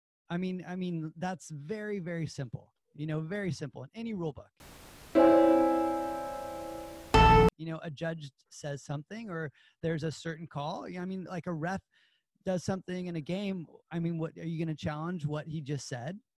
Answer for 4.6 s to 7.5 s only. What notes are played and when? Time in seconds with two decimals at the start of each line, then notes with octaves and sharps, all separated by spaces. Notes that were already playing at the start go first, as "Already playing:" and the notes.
5.15 C4 E4 C#5 D5 G#5
7.14 D#1 A#1 D#2 A4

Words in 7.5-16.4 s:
You know, a judge says something or there's a certain call. I mean, like a ref does something in a game. I mean, what are you going to challenge what he just said?